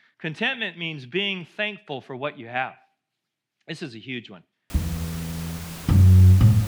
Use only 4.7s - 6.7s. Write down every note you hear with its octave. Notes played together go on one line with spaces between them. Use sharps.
E2
F#2
A2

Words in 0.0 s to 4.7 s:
Contentment means being thankful for what you have. This is a huge one.